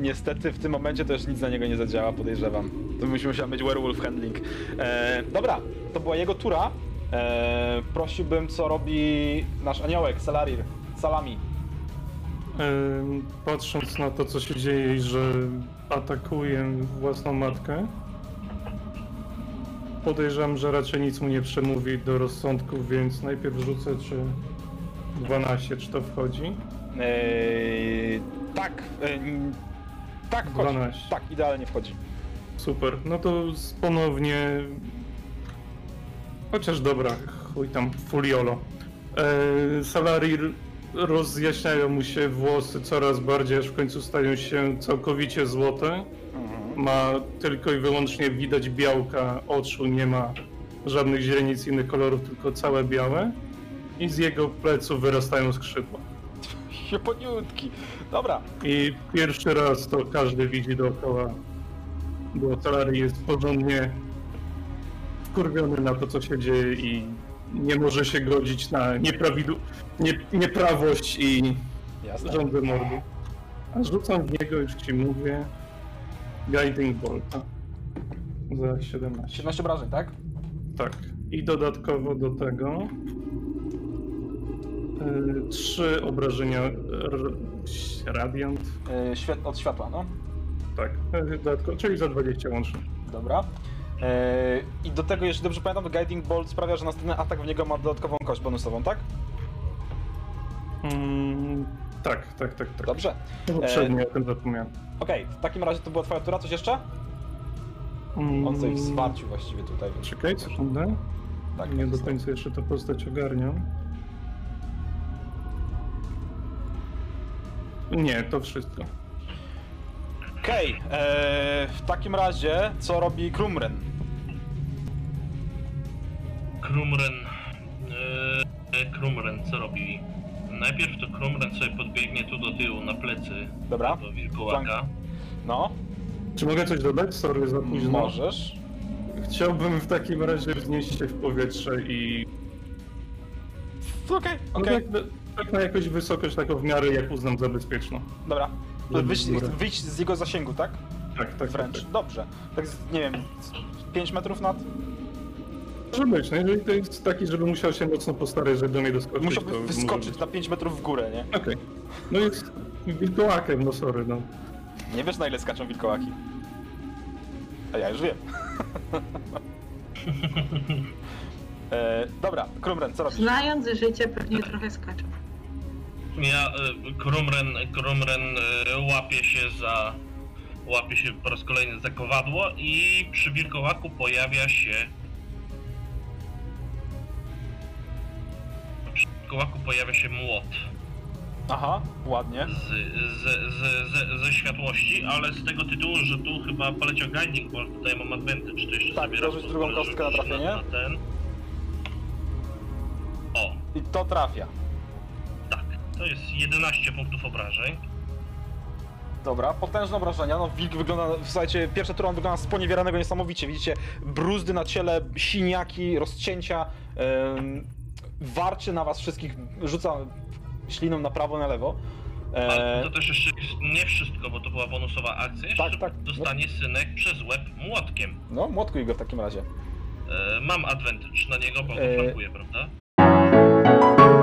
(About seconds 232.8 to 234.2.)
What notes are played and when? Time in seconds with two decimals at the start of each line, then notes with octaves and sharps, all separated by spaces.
232.98 F#2 E3 C#4
233.32 A2 E3 A3 C#4
233.65 B2 A3 C#4 F#5
233.82 B5
233.98 C#3 A3 C#4 C#6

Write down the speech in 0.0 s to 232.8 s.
Niestety w tym momencie to już nic na niego nie zadziała, podejrzewam. To musi musiał być werewolf handling. E, dobra, to była jego tura. E, prosiłbym, co robi nasz aniołek, Salarir. Salami. Em, Patrząc na to, co się dzieje i że atakuje własną matkę, podejrzewam, że raczej nic mu nie przemówi do rozsądku, więc najpierw rzucę, czy 12, czy to wchodzi. E, tak, e, n- tak wchodzi. 12. Tak, idealnie wchodzi. Super, no to ponownie... Chociaż dobra, chuj tam, fuliolo. E, Salarir rozjaśniają mu się włosy coraz bardziej, aż w końcu stają się całkowicie złote. Ma tylko i wyłącznie widać białka oczu, nie ma żadnych źrenic innych kolorów, tylko całe białe. I z jego pleców wyrastają skrzydła. Sieponiutki. Dobra, I pierwszy raz to każdy widzi dookoła, bo Talary jest porządnie wkurwiony na to, co się dzieje i nie może się godzić na nieprawidu... nie, nieprawość i jasne. rządzę mordu. A rzucam w niego, już ci mówię, Guiding Bolta za 17. 17 obrażeń, tak? Tak. I dodatkowo do tego y, trzy obrażenia r- radiant. Świat, od światła, no. Tak, y, dodatkowo, czyli za 20 łącznie. Dobra. E, I do tego, jeśli dobrze pamiętam, to Guiding Bolt sprawia, że następny atak w niego ma dodatkową kość bonusową, tak? Mm, tak, tak, tak, tak. Dobrze. Poprzednio o tym zapomniałem. Okej, w takim razie to była twoja tura, coś jeszcze? Mm, On sobie w zwarciu właściwie tutaj. więc- Czekaj, sekundę. Tak, Nie tak do jest. końca jeszcze to postać ogarniam. Nie, to wszystko. Okej, e, w takim razie co robi Krumren? Krumren. Yy, Krumren co robi? Najpierw to Krumren sobie podbiegnie tu do tyłu na plecy Dobra, do wilkołaka. no, Czy mogę coś dodać? Sorry za późno. możesz. Chciałbym w takim razie wznieść się w powietrze i... Okej, No okej, tak, tak na jakąś wysokość, taką w miarę jak uznam za bezpieczną. dobra. Wyjść, z jego zasięgu, tak? Tak, tak, Wręcz. tak. tak. Dobrze. Tak, z- nie wiem, 5 metrów nad? Może być, no jeżeli to jest taki, żeby musiał się mocno postarać, żeby do mnie doskoczyć, to Musiałby może wyskoczyć być. na 5 metrów w górę, nie? Okej. No jest wilkołakiem, no sorry, no. Nie wiesz na ile skaczą wilkołaki. A ja już wiem. e, dobra, Krumren, co robisz? Znając życie, pewnie trochę skaczę. Ja, y, Krumren, Krumren y, łapie się za... Łapie się po raz kolejny za kowadło i przy wilkołaku pojawia się... Wilkołaku pojawia się młot. Aha, ładnie. z, z, z, z, ze światłości, ale z tego tytułu, że tu chyba poleciał guiding bolt, tutaj mam advantage, to jeszcze Tak, sobie raz dorzuć drugą pozwolę kostkę na trafienie. Na ten. O, I to trafia. tak, to jest 11 punktów obrażeń. Dobra, potężne obrażenia. No, wilk wygląda, słuchajcie, pierwsze turą wygląda sponiewieranego niesamowicie. Widzicie bruzdy na ciele, siniaki, rozcięcia, ym, warczy na was wszystkich, rzuca śliną na prawo, na lewo. Ale to też jeszcze nie wszystko, bo to była bonusowa akcja. Jeszcze Tak, tak. dostanie synek przez łeb młotkiem. no, młotkuj go w takim razie. E, mam advantage na niego, bo go E, flankuje, prawda?